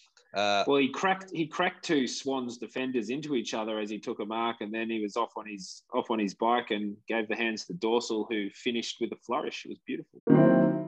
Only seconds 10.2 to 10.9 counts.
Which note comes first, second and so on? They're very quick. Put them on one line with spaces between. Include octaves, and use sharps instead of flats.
A#3 D#3 F#3 C4 E4